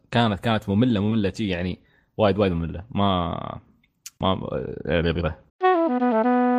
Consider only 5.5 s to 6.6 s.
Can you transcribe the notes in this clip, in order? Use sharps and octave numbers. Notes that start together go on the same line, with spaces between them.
F#4
E4
B3
B3
A3
B3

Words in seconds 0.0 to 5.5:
كانت كانت مملة مملة شي يعني. وايد وايد مملة. ما ما آه،